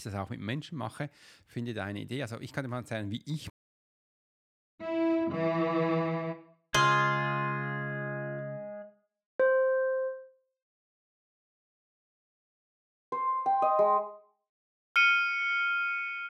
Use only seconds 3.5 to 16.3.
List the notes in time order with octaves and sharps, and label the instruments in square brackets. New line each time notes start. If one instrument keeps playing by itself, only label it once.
[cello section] E4
E3
[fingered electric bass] C#3 [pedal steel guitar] G#3 G#4 [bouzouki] F4 [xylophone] C6 F6
[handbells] C5
[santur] C5
G5
D#5
G#3
[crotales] F6 C#7 D#7